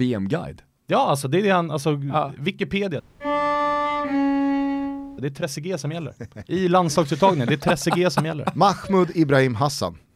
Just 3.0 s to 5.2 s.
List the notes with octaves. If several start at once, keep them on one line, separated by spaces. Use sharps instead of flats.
D4
C#4